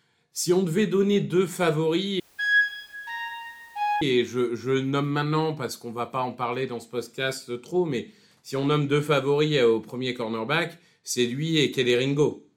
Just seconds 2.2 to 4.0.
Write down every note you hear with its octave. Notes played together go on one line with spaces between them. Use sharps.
G#6
A#5
G#5